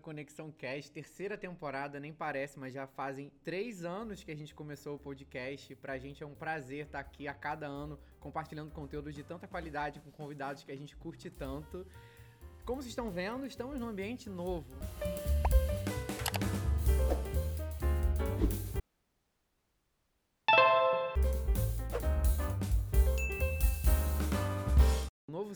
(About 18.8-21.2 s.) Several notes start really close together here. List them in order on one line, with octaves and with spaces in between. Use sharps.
A5 E5 C5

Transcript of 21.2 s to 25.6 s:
Novo